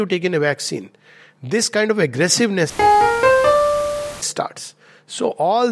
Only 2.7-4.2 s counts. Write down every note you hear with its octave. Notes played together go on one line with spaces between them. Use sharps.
G#4
A#4
C5
D5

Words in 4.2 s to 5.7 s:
starts. So, all